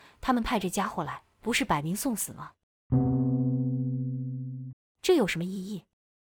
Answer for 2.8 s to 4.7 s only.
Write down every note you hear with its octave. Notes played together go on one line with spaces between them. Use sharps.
C3 B3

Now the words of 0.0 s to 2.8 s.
他们派这家伙来，不是摆明送死吗？